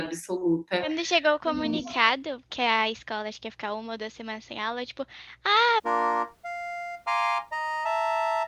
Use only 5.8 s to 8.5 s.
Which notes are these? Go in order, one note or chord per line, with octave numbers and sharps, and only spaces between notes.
A#3 D4 F4 A#4
F5
F5 G#5 A#5 C6 D6 F6
D#5 A#5
E5 A5 A#5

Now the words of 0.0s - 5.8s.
absoluta. Quando chegou o comunicado que a escola acho que ia ficar uma ou duas semanas sem aula, tipo, ah,